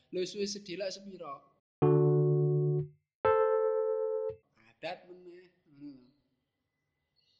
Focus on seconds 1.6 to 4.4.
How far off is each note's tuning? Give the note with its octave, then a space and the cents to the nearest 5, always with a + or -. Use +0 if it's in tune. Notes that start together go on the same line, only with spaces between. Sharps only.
D3 +5 F#4 -15
A4 +0 C5 +0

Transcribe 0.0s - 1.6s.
Lho suwe sedilok sepira?